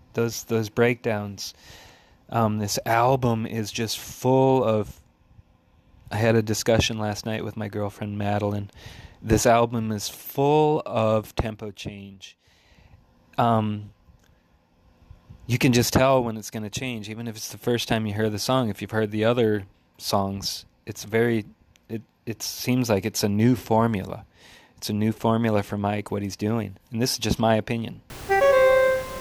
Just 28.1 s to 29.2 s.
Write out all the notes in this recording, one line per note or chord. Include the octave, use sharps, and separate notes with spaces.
G4
C#5
C5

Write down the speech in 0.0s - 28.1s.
Those those breakdowns. Um, this album is just full of. I had a discussion last night with my girlfriend Madeline this album is full of tempo change. Um, you can just tell when it's going to change, even if it's the first time you hear the song. If you've heard the other songs, it's very. It it seems like it's a new formula. It's a new formula for Mike what he's doing, and this is just my opinion.